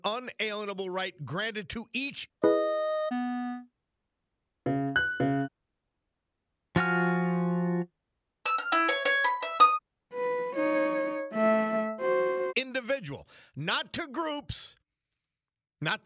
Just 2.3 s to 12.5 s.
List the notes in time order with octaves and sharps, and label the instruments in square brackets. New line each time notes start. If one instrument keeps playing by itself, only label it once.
[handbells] E4 G#4 B4 [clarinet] D#5
[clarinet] B3
[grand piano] C#3
F#6
C#3
[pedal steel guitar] F3 F4 F#4 G#5 F6
[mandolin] E6
F6
E4
C#5
C#5
B5
E5
D#6
[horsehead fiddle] B4
D#4 C#5
A3 E5
F#4 C5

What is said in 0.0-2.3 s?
unalienable right granted to each